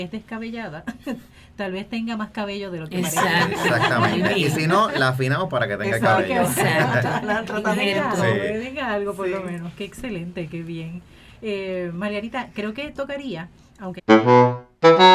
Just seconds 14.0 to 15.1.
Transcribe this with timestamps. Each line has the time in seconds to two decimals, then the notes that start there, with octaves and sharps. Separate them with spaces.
14.09 A2
14.24 B2
14.84 E3
14.98 F#3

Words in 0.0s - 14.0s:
es descabellada, tal vez tenga más cabello de lo que Exacto. parece. Exactamente. y si no, la afinamos para que tenga Exacto. cabello. Exacto. La algo, Sí. tenga algo por lo menos. Qué excelente, qué bien. Eh, Margarita, creo que tocaría, aunque